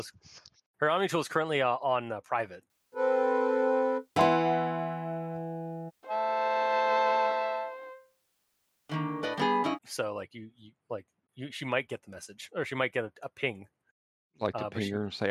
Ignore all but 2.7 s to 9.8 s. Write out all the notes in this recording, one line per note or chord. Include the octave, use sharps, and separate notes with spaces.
C4 A4 B4
E3 B3 E4 F#5 C6
C5 E5 A5
D3 D#3 A#3
A2 B4 D5 D#5
G3 B3 G#4
G2 C#4 E4 D#5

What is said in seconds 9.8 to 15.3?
so like you, you like you, she might get the message, or she might get a, a ping. Like to Uh, but ping she- her and say,